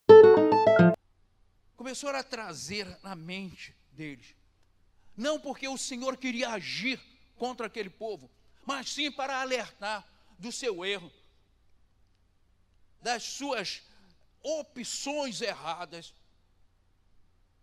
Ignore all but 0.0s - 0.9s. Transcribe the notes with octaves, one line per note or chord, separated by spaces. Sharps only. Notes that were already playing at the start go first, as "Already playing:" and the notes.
A4
F#4
D#4
A5
E5
F3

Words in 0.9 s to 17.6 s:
começou a trazer na mente deles. Não porque o Senhor queria agir contra aquele povo, mas sim para alertar do seu erro, das suas opções erradas.